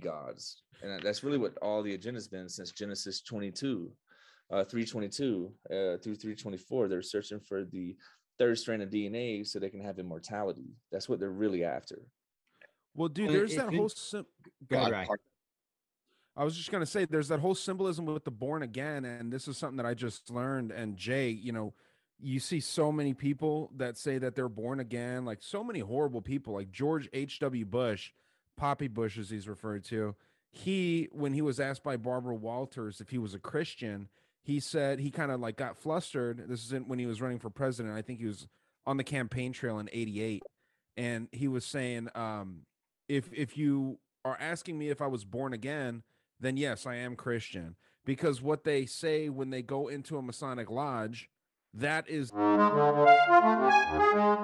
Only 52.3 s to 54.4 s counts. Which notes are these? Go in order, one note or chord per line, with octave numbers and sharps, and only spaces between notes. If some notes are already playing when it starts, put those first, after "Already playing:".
G#2
G#3
D3
D3
F5
F4
A3
C3
G#5
D#2
G#4
G#3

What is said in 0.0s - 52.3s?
gods, and that's really what all the agenda's been since Genesis 22 uh, 322 uh, through 324. They're searching for the third strand of DNA so they can have immortality. That's what they're really after. Well, dude, there's that whole. Sim- right. I was just gonna say, there's that whole symbolism with the born again, and this is something that I just learned. And Jay, you know, you see so many people that say that they're born again, like so many horrible people, like George H. W. Bush, Poppy Bush, as he's referred to. He, when he was asked by Barbara Walters if he was a Christian, he said he kind of like got flustered. This isn't when he was running for president. I think he was on the campaign trail in 88 and he was saying um, if if you are asking me if I was born again, then yes, I am Christian because what they say when they go into a Masonic lodge, that is